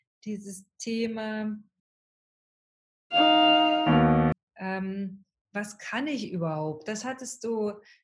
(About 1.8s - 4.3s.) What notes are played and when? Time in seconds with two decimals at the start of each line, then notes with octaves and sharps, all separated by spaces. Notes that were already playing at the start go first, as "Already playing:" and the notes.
3.12 D#4 F5
3.86 D#2 B2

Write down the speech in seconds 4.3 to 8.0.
ähm, was kann ich überhaupt? Das hattest du